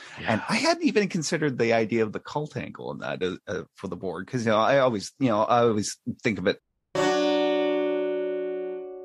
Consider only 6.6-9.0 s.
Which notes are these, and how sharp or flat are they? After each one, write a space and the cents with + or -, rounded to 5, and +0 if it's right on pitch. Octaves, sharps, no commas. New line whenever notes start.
F#3 +0 D4 +0 F#4 +0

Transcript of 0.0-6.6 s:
yeah. and I hadn't even considered the idea of the cult angle in that uh, uh, for the Borg because you know I always you know I always think of it